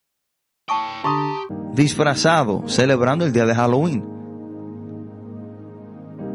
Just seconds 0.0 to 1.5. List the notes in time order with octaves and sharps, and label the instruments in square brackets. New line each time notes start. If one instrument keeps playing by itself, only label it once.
[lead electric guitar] C#5 G5 [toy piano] A5 C#6 D#6
[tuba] D3 [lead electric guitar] G4 [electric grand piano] A5 A#5 D#6 [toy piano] C6 C#6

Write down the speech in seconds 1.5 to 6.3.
disfrazados celebrando el día de Halloween.